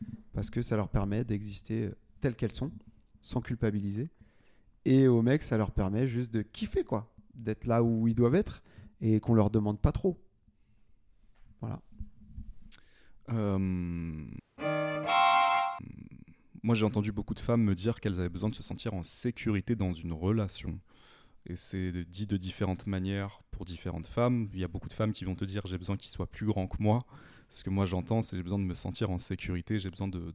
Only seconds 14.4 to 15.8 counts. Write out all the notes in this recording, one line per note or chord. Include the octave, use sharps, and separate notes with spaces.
D#3 D5
F5 G5 A#5 C6 C#6 E6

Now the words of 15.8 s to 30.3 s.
moi, j'ai entendu beaucoup de femmes me dire qu'elles avaient besoin de se sentir en sécurité dans une relation. Et c'est dit de différentes manières pour différentes femmes. Il y a beaucoup de femmes qui vont te dire j'ai besoin qu'il soit plus grand que moi. Ce que moi j'entends, c'est j'ai besoin de me sentir en sécurité, j'ai besoin de,